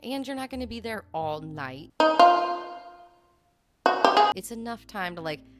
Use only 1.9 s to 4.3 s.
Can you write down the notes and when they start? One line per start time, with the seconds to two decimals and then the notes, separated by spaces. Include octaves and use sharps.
2.00 D#4
2.19 F4
3.86 F#4
4.05 G4
4.17 G#4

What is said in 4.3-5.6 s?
It's enough time to like